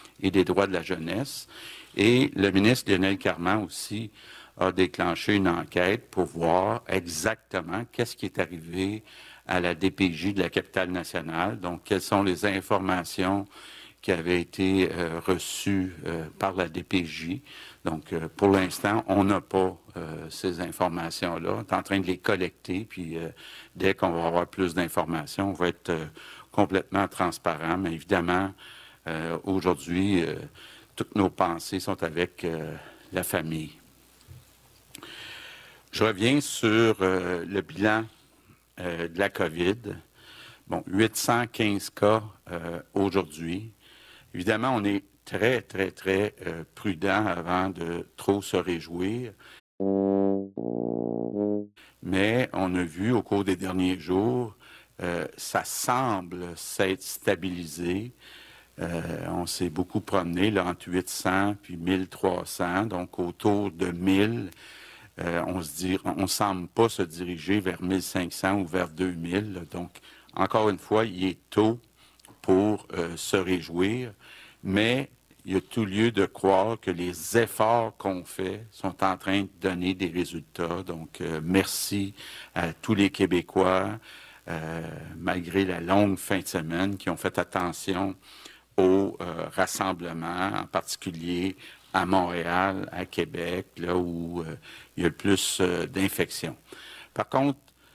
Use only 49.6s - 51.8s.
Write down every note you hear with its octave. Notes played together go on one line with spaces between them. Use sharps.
G2
A#1
G#2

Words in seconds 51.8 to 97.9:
mais on a vu au cours des derniers jours, euh, ça semble s'être stabilisé. Euh, on s'est beaucoup promené là, entre 800 puis 1300, donc autour de 1000. on se dit, on semble pas se diriger vers 1500 ou vers 2000. Donc, encore une fois, il est tôt pour se réjouir, mais il y a tout lieu de croire que les efforts qu'on fait sont en train de donner des résultats. Donc, euh, merci à tous les Québécois, euh, malgré la longue fin de semaine, qui ont fait attention aux euh, rassemblements, en particulier à Montréal, à Québec, là où il y a le plus d'infections. Par contre,